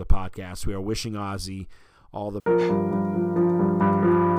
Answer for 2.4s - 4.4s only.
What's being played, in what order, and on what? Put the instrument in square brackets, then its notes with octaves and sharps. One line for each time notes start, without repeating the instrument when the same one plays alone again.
[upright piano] F3 A#4
G2
G2
F3
F3
G2
G2
F3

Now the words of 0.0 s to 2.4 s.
the podcast. We are wishing Ozzy all the